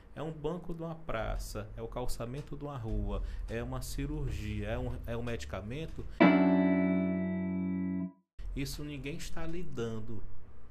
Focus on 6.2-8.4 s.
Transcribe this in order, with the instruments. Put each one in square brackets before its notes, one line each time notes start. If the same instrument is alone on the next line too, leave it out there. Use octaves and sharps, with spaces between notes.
[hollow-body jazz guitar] F#2 D4 E4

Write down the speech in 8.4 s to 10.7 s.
isso ninguém está lhe dando.